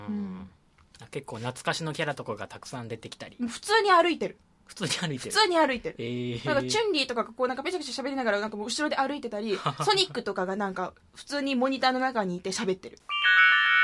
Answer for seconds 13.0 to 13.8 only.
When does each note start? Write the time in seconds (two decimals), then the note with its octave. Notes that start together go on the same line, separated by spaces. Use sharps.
13.09 D6 D7 F7 G7
13.22 F#6 G#6 A#6 C#7 E7 G7
13.37 E6 F#6 G#6 C#7 D7 E7
13.52 D6 A6
13.65 F6 G#6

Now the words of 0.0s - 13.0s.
ん。結構懐かしのキャラとかがたくさん出てきたり。普通に歩いてる。普通に歩いてる。普通に歩いてる。ええなんか、チュンリーとかがこうなんかペチャペチャ喋りながらなんかもう後ろで歩いてたり、 ソニックとかがなんか普通にモニターの中にいて喋ってる。